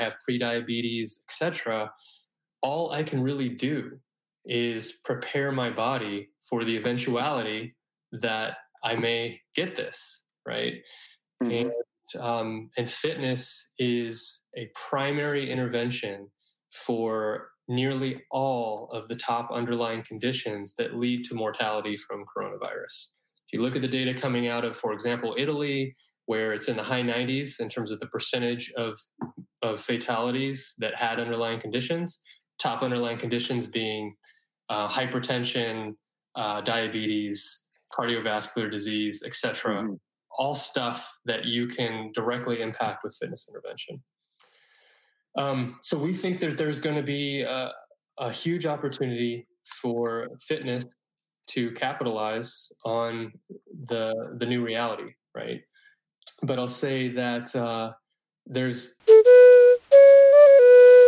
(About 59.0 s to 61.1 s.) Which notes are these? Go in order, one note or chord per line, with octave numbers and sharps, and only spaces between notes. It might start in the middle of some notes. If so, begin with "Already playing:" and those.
A4
B4
C#5
D5
C#5
B4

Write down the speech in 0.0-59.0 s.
have prediabetes, etc. All I can really do is prepare my body for the eventuality that I may get this, right? Mm-hmm. And, um, and fitness is a primary intervention for nearly all of the top underlying conditions that lead to mortality from coronavirus. If you look at the data coming out of, for example, Italy, where it's in the high 90s in terms of the percentage of, of fatalities that had underlying conditions, top underlying conditions being uh, hypertension, uh, diabetes, cardiovascular disease, etc. Mm-hmm. All stuff that you can directly impact with fitness intervention. Um, so we think that there's going to be a, a huge opportunity for fitness to capitalize on the the new reality, right? But I'll say that uh, there's